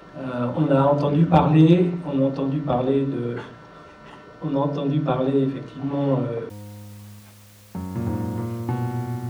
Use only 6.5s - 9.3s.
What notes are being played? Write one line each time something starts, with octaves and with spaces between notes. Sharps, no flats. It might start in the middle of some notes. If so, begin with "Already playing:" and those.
Already playing: G#2
F#2
A#2
G#2
A#2
B2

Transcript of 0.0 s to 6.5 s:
on a entendu parler, on a entendu parler de on a entendu parler effectivement